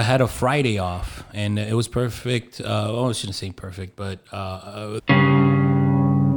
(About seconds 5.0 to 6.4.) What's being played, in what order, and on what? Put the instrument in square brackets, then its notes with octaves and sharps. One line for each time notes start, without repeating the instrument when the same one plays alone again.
[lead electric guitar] G2 C#3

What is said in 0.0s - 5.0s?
had a Friday off, and it was perfect. Uh, well, I shouldn't say perfect, but uh, uh,